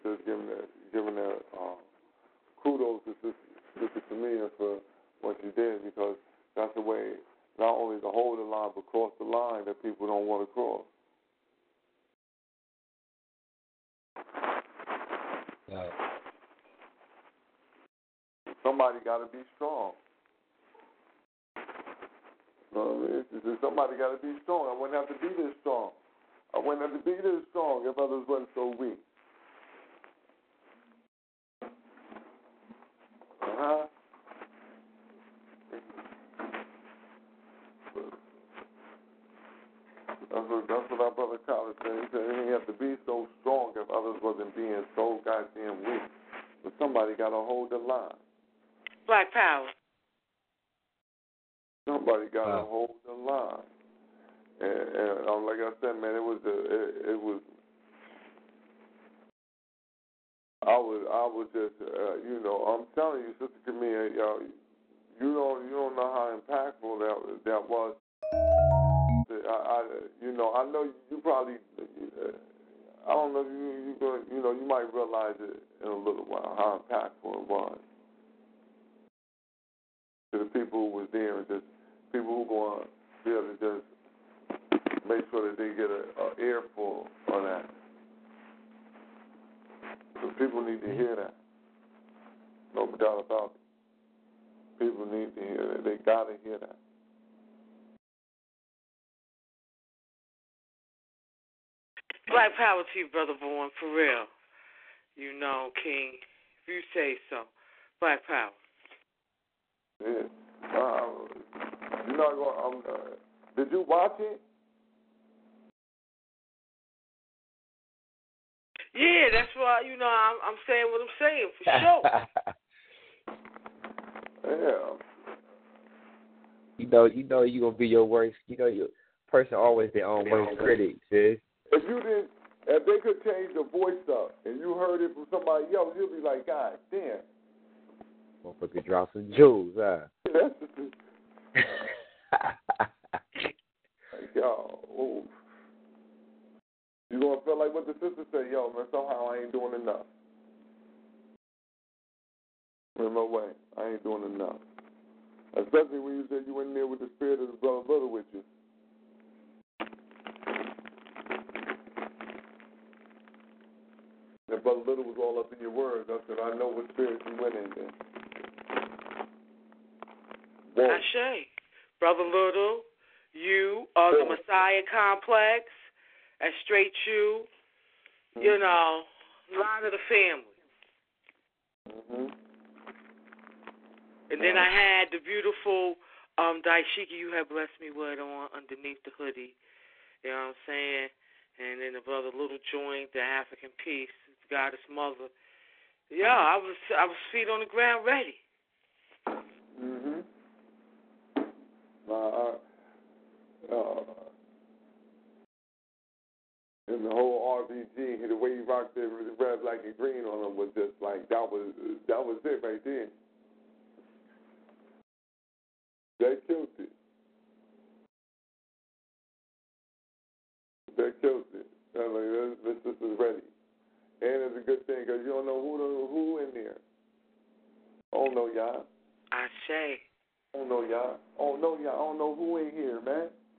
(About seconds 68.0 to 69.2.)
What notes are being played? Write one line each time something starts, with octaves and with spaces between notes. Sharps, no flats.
D#5
D#2 E5
E5
F#5
C#3
A#5
D#2
G#5
A#3